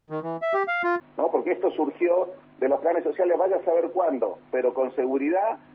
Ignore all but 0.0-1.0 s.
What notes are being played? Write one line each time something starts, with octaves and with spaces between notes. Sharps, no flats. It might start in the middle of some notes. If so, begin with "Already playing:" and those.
D#3
E3
E5
G4
F5
F4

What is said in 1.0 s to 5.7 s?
¿no? Porque esto surgió de los planes sociales, vaya a saber cuándo, pero con seguridad